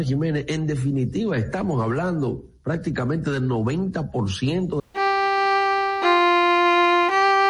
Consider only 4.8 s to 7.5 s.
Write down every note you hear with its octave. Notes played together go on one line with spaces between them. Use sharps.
G4
F4
G4